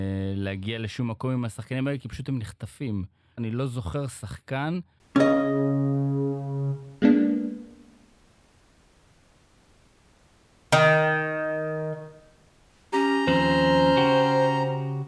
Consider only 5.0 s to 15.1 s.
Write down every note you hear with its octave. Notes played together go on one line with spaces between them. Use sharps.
C#3 C#4 D#5
G#3 A#3 B3 D4
D#3
C#4 G4 A#5
D#2 F3 C4 C5
C#3 F#4 G4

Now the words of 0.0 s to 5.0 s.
להגיע לשום מקום עם השחקנים האלה כי פשוט הם נחטפים. אני לא זוכר שחקן